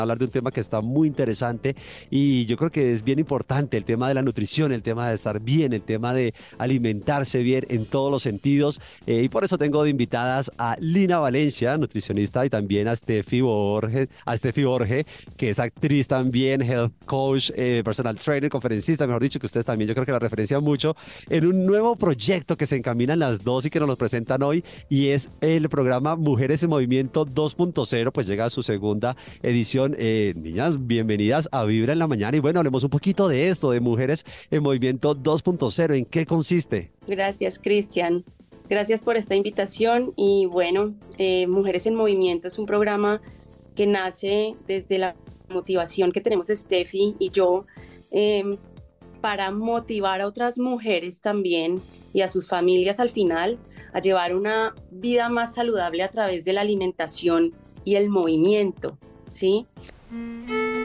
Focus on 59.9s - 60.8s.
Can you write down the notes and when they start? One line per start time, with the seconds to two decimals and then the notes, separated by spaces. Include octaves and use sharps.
60.10 A#3
60.45 B3 A4